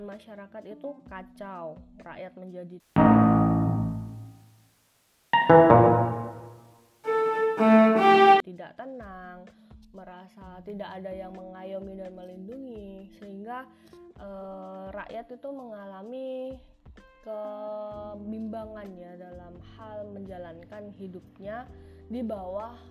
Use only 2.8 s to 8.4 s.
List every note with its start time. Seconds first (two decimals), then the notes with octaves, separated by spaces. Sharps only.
2.96 A1 D#4 D#5
5.33 A#5
5.50 E3
5.70 A#2
7.06 A4
7.58 A3
7.97 G4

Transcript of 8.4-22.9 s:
tidak tenang, merasa tidak ada yang mengayomi dan melindungi sehingga eh, rakyat itu mengalami kebimbangan ya dalam hal menjalankan hidupnya di bawah